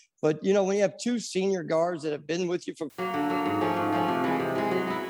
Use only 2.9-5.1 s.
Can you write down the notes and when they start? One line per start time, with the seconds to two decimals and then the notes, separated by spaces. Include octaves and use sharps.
2.98 F#3 A#3
3.14 D3
3.30 F#3 A#3
3.46 G#2
3.61 F3 A3 C#4
3.77 G#2
3.92 F3 A3 C#4
4.08 C3
4.24 E3 G#3
4.40 C3
4.55 E3 G#3
4.71 F#3
4.87 B3 E4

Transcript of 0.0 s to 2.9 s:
but you know when you have two senior guards that have been with you for